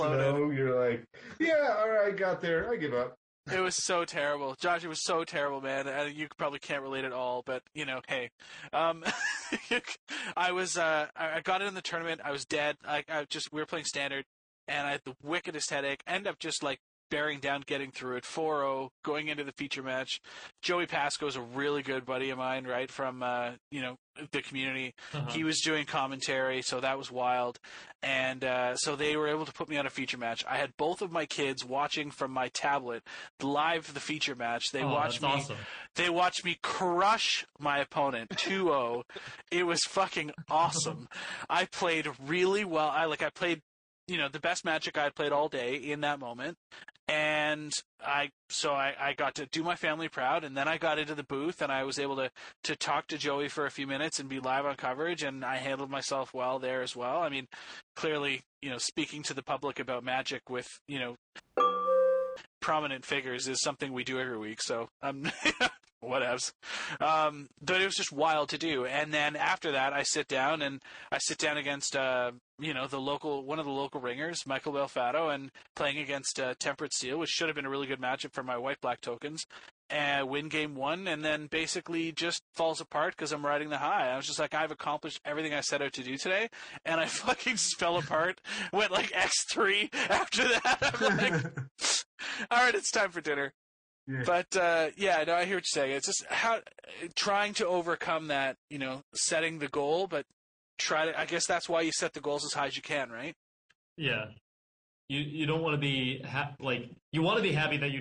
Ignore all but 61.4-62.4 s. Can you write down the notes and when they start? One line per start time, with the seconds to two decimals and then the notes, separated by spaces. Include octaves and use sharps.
61.57 B4 D6
61.86 C5